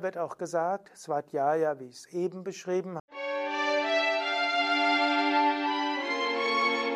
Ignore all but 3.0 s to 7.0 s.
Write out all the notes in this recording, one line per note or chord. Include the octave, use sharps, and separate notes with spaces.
D4 G4 C#5
D5
E5
F5
D4 G4
A5
B5
A#3 C#4 F4 A4 C6
C#6